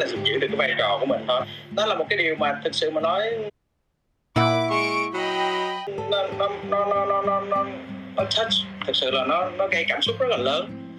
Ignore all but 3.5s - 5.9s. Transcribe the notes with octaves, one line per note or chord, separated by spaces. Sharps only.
A#2 E4 E5 F#5 D6
G#3 C#6 D7
F#3 D#5 G5 B5